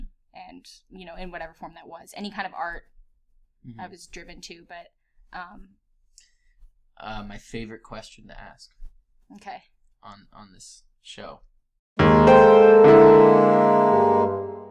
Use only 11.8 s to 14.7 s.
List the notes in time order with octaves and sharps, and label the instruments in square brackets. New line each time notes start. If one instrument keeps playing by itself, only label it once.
[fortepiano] D#2 [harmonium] G#3 A#3
[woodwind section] A4 [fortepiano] C5 G5
[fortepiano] D3 E4
[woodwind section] G2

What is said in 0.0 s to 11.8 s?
Um, and you know, in whatever form that was, any kind of art Mhm. I was driven to, but um, Uh, my favorite question to ask okay. on on this show